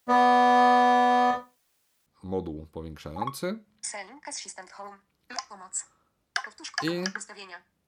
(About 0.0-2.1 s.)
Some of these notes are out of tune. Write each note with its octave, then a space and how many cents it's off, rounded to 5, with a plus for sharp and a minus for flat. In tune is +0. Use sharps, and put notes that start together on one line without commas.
B3 +0 D5 +0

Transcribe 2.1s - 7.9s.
moduł powiększający, I- ustawienia.